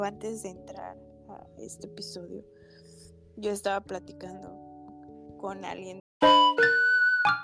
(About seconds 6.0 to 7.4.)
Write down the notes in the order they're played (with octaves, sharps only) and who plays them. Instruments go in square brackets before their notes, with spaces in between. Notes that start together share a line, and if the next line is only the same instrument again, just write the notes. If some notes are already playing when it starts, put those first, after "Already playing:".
[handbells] D4 C5 D#5 [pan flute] B5
[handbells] A#4 A6 [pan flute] F#6
[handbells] G#5 D6 F6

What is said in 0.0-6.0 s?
antes de entrar a este episodio, yo estaba platicando con alguien